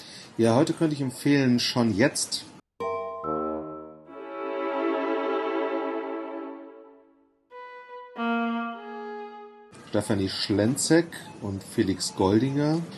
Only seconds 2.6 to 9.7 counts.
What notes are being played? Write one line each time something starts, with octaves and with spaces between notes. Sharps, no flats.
A#4 E5 G5 C6
D#2 E6
C#4 E4 G4 A4
B4
A#3
G#4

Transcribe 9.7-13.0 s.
Stefanie Schlenzek und Felix Goldinger,